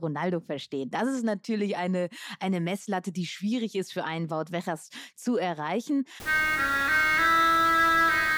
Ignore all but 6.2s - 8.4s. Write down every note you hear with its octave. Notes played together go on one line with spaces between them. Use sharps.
D#4
C#4
D#4
E4
D#4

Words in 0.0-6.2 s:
Ronaldo verstehen. Das ist natürlich eine, eine Messlatte, die schwierig ist für einen Wout Weghorst zu erreichen.